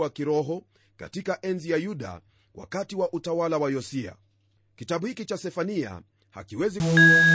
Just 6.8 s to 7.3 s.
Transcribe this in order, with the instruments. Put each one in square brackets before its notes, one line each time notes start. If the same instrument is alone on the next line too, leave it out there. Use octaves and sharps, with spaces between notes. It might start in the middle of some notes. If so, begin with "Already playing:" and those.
Already playing: [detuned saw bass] E3
[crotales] G#6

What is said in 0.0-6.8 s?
wa kiroho katika enzi ya yuda wakati wa utawala wa yosia. Kitabu hiki cha sefania hakiwezi